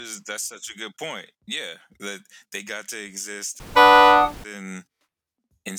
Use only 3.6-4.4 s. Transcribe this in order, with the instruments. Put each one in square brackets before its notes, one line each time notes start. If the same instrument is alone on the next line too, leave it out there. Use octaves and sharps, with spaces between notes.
[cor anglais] D4 [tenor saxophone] B4 [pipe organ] F#5 D#6